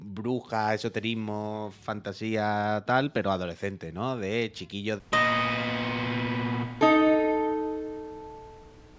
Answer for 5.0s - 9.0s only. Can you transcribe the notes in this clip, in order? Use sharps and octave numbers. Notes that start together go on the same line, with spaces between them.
A#2 B3 D#5
D#4 A4